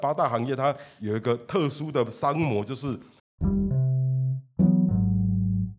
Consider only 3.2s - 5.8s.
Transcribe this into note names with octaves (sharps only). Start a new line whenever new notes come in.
F1 D#2 C3 G3
C3
E3 F#3 A3 B3
G#1 G#2 F#3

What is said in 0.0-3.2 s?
八大行业它有一个特殊的商模，就是。